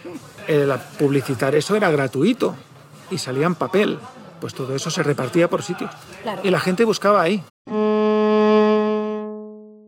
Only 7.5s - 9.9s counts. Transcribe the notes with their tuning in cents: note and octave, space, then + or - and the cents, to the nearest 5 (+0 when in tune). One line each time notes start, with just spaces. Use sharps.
G#3 +45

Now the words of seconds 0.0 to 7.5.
Eh, publicitar eso era gratuito y salía en papel. Pues todo eso se repartía por sitios. Claro. Y la gente buscaba ahí.